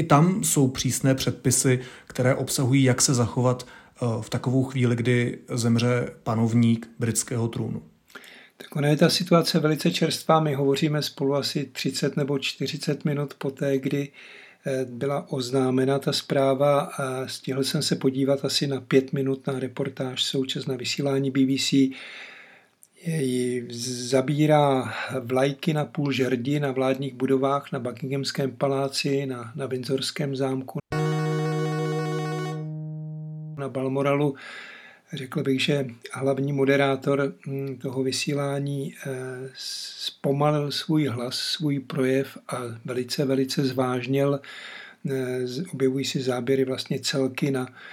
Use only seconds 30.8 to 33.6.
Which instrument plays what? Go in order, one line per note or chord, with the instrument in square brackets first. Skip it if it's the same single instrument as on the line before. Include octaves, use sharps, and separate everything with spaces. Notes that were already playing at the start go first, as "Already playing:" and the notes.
[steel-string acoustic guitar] D#3 [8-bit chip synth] F#4 [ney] A#4